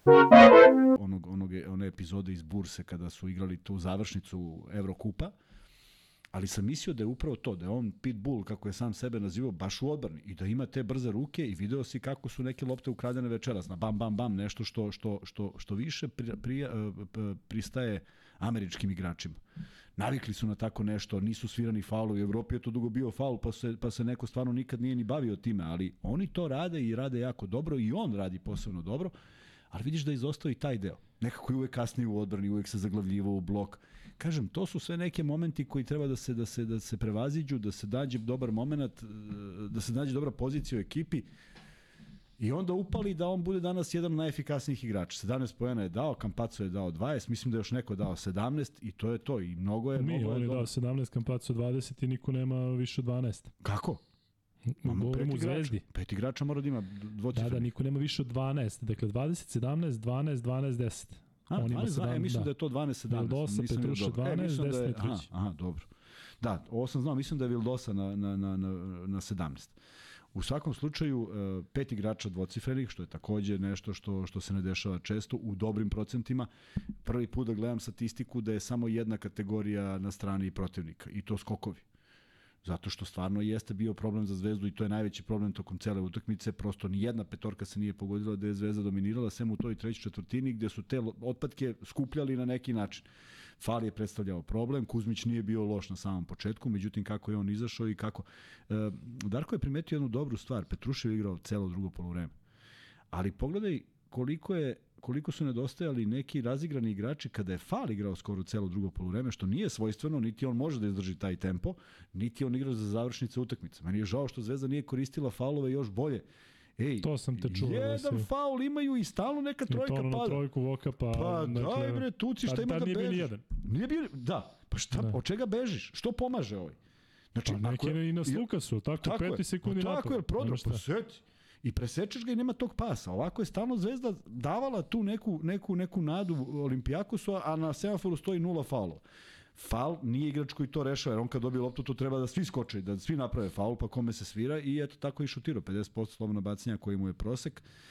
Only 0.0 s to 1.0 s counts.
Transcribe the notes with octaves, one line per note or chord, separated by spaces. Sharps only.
C#3 F#4 A#4
A#3 C4 B4 C#5 D#5 F5
E4 A4 B4 C5
C4